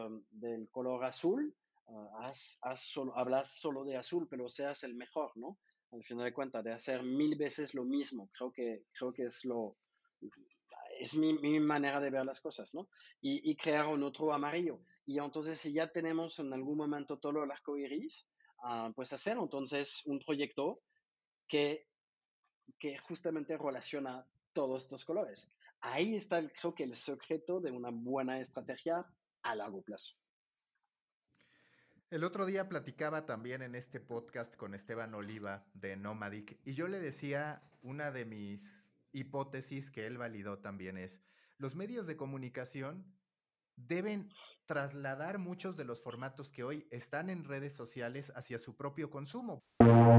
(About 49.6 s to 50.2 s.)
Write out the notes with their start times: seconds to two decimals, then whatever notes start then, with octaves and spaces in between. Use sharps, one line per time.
49.80 A#2